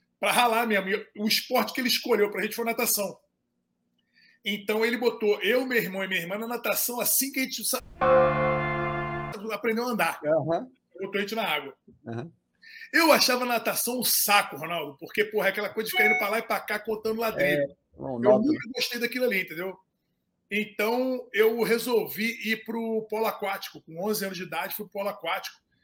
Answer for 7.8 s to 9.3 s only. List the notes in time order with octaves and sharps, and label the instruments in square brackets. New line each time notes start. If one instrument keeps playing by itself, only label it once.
[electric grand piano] D2 D6 E6 [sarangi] F4 [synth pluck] C5 F#5 C#6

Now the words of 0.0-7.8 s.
pra ralar mesmo. E o esporte que ele escolheu pra gente foi natação. Então ele botou eu, meu irmão e minha irmã na natação assim que a gente